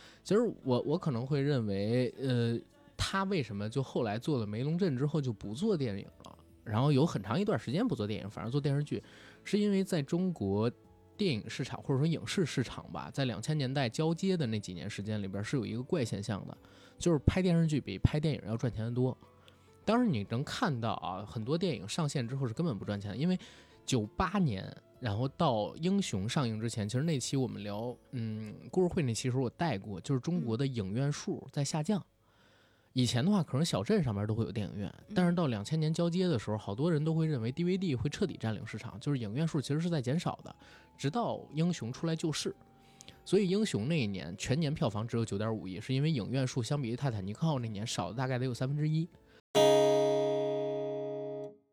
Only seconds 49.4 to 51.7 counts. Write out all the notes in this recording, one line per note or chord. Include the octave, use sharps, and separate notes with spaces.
C#3 D#4